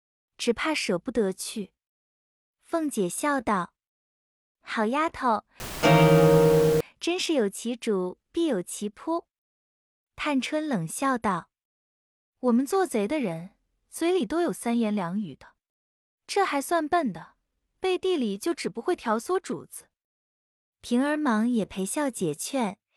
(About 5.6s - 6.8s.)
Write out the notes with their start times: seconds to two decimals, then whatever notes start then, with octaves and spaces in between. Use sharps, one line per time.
5.83 D#3 E3 A#3 C#4 D#4